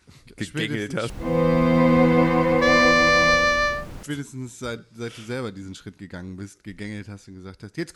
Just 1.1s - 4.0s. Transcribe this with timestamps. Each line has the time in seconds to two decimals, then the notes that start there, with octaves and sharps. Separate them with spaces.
1.21 E3 B3 C5
2.62 D5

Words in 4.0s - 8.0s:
spätestens seit, seit du selber diesen Schritt gegangen bist, gegängelt hast und gesagt hast, jetzt